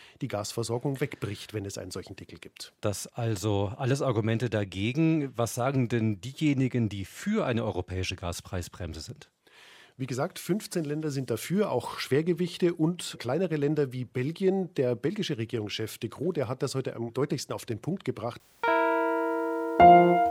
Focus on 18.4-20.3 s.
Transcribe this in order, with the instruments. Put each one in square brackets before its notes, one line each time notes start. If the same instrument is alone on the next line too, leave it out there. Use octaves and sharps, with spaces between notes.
[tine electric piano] E4 A#4
[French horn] F3 [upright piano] F5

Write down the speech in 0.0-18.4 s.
die Gasversorgung wegbricht, wenn es einen solchen Deckel gibt. Das also alles Argumente dagegen. Was sagen denn diejenigen, die für eine europäische Gaspreisbremse sind? Wie gesagt, 15 Länder sind dafür, auch Schwergewichte und kleinere Länder wie Belgien. Der belgische Regierungschef de Croo, der hat das heute am deutlichsten auf den Punkt gebracht.